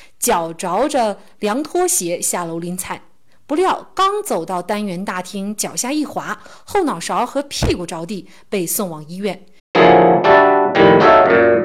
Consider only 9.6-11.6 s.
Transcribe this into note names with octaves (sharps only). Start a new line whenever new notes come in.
D3 F3 F#3 A#3 E4 G#4
G3 D4 F#4 E5 A5
F2 A2 D#3 G3
D#4 F#4 A4 C#5 E5 F5
F#2 A#2